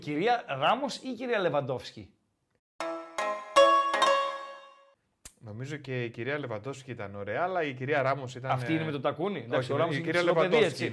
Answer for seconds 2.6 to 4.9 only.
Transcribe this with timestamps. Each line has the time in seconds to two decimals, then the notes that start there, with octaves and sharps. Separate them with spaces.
2.80 E3
3.18 G#3 C4
3.56 E3 C#5
3.94 G#3 C4
4.02 C5
4.06 C#5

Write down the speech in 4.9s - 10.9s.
Νομίζω και η κυρία Λεβαντόφσκι ήταν ωραία, αλλά η κυρία Ράμος ήταν. Αυτή είναι με το τακούνι. Εντάξει, ο Ράμος η είναι κυρία ψηλό παιδί, Λεβαντόφσκι έτσι.